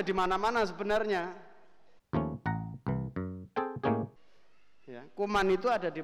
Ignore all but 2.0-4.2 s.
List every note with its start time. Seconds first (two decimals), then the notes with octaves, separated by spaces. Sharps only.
2.13 D#2 F3 A3 C#4
2.46 A1 F#5 A#5
2.87 C2 E3
3.16 F#2
3.56 C4 G#4 A4 C5 G5
3.84 A2 G#3 A#3 C#4 G4 G#4